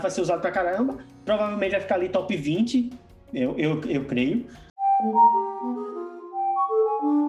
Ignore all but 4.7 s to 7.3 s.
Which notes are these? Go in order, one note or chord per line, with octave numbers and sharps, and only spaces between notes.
G5
A3
A#5
G4
B3
G#4
F4
G5
C#6
A4
G#5
D4